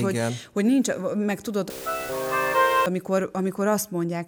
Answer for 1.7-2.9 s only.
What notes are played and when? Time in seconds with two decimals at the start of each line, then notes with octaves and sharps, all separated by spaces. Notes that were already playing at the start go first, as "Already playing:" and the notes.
Already playing: C2
1.86 E5 F#5
2.08 C3 D#3
2.31 C5 D5
2.53 F2 A#4 C5